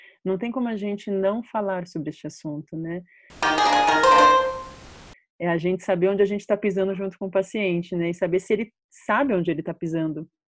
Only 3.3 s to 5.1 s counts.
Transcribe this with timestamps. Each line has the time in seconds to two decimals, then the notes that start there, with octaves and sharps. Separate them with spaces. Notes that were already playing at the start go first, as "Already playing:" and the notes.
3.42 D#3 G4
3.58 G#4
3.65 A#3 D4
3.73 G#4
3.87 D#3 A#4
4.03 C5
4.11 A#3 D4
4.18 C5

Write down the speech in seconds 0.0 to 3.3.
Não tem como a gente não falar sobre este assunto, né?